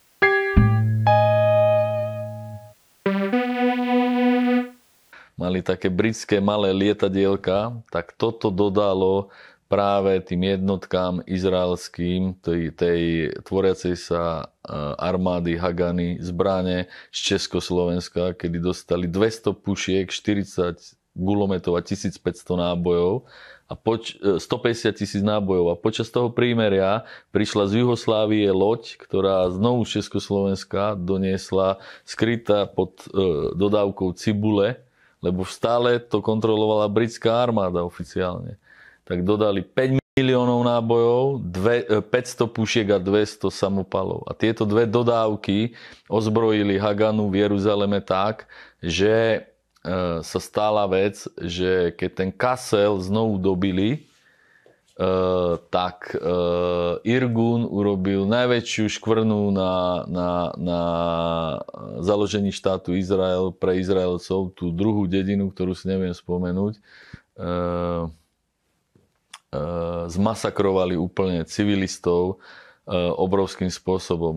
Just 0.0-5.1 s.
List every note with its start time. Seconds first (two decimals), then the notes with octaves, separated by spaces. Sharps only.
0.22 G4 G#6 C7
0.57 A2
1.07 D#5 G#5
3.06 G3
3.32 B3